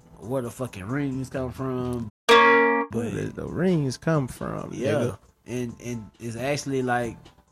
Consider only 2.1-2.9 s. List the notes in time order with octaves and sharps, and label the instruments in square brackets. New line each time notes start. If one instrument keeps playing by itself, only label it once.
[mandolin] A#3 C#4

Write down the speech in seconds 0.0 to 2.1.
where the fucking rings come from.